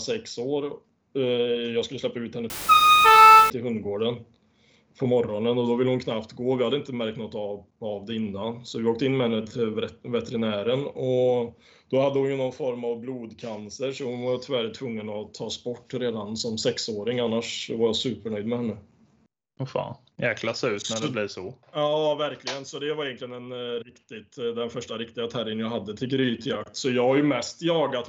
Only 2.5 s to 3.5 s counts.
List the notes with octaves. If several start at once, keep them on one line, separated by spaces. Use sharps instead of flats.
D#6
A4